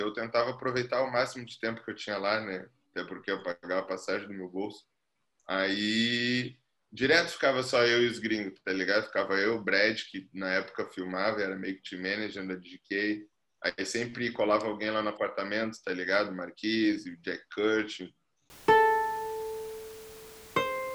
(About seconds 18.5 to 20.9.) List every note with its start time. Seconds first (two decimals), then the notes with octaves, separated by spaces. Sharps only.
18.68 A4
20.56 C5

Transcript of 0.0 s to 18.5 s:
Eu tentava aproveitar o máximo de tempo que eu tinha lá, né? Até porque eu pagava a passagem do meu bolso. Aí Direto ficava só eu e os gringos, tá ligado? Ficava eu, o Brad, que na época filmava, era meio que team manager da DK. Aí sempre colava alguém lá no apartamento, tá ligado? Marquise, o Jack Kurt, o